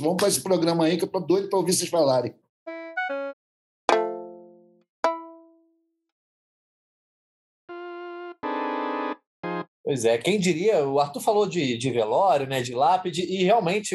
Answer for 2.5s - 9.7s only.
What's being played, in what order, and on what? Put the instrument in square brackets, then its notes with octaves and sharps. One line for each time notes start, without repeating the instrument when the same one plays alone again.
[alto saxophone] E4
F#5
C#4
[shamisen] F3 A3
E4
[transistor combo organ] F4
C4 D4 D#4 G#4 A4 B4
F3 D#4 G#4 C5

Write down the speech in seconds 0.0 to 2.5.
Vamos para esse programa aí que eu tô doido para ouvir vocês falarem.